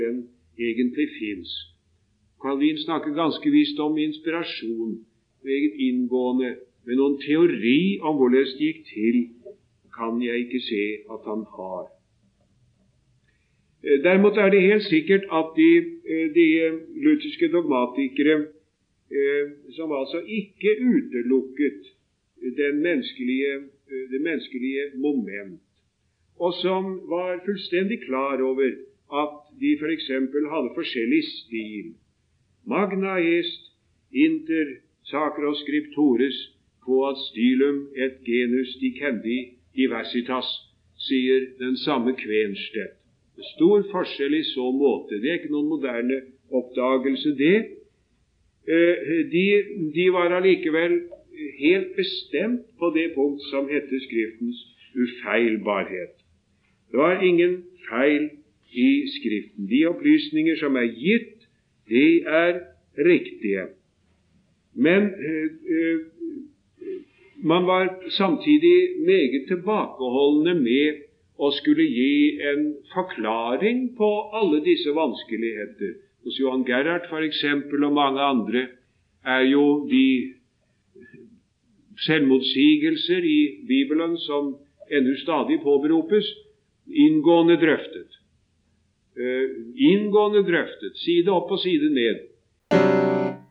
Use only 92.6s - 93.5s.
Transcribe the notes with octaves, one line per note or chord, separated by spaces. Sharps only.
C3 F#3 G3 D4